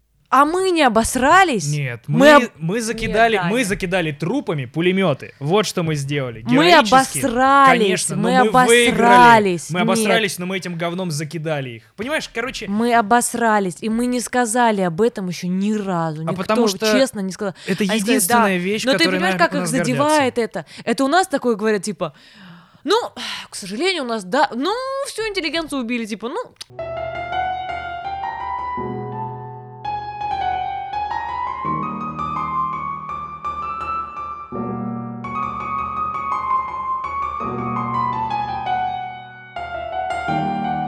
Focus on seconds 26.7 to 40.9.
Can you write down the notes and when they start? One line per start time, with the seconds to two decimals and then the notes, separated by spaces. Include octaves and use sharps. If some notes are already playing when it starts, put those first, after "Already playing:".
Already playing: B2
26.79 E5
26.97 F5
27.15 F5
27.32 F#5
27.69 F5
28.05 G5
28.23 A#5
28.40 B5
28.59 B5
28.77 B2 G#3
29.12 A5
29.85 G#5
30.21 G#5
30.31 G5
30.41 F#5
30.52 G5
30.93 G#5
31.11 A#5
31.29 B5
31.47 C6
31.64 D#3 G3 A#3 C#6
31.83 D#6
32.01 D#6
32.19 D6
32.36 C6
32.73 C#6
33.09 D6
33.45 D6
33.62 E6
33.81 E6
34.17 D6
34.52 B2 G3 A#3
35.24 C#6
35.35 D#6
35.43 D6
35.60 C#6
35.78 D#6
35.97 D#6
36.14 C#6
36.32 C6
36.50 C6
36.68 C6
37.04 C#6
37.22 D6
37.40 B2 G3 A#3 D#6
37.58 C#6
37.76 C6
37.94 B5
38.13 A5
38.30 G#5
38.48 G5
38.66 F#5
39.56 F5
39.74 E5
39.92 F#5
40.10 F5
40.28 D#3 G3 A#3 G5
40.64 F#5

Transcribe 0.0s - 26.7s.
А мы не обосрались. Нет, Мы мы, об- мы закидали, Нет, мы закидали трупами пулеметы. Вот что мы сделали. Мы обосрались, Конечно, но мы мы выиграли. обосрались. Мы Нет. обосрались, но мы этим говном закидали их. Понимаешь, короче, Мы обосрались, и мы не сказали об этом еще ни разу. А Никто, потому что честно не сказал. это Они сказали, единственная «Да». вещь, Но ты которая понимаешь, на- как их задевает гордятся. это? Это у нас такое говорят, типа, ну, к сожалению, у нас, да, ну, всю интеллигенцию убили, типа, ну,